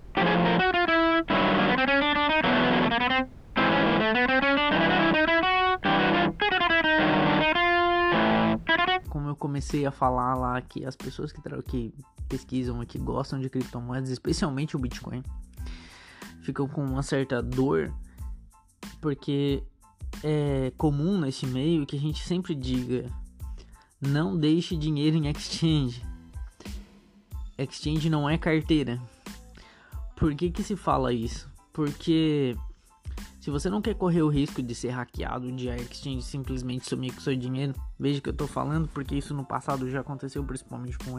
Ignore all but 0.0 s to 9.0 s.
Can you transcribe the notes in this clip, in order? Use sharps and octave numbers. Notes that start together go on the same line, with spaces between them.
A2 F3 G4 G#4
A#4
F#4
F4
E4
G2 D#3 F#3 E4
A#3
B3
C4
C#4
D4
D4
D#4
E2 B2 F#3 A#3
A3
B3
A#3
A3
A#3
B3
C4
G#2 E3 C4
C#4
A#3
A3
B3
C4
C#4
D4
G2 E3 D#4
E4
F#4
E4
D#4
E4
F#4
G2 E3 G4
F#4
F4
G#4
F#4
F4
E4
D#4
G2 D#3 F#3
D4
D#4
F4
A2 E3
E4
F4
F#4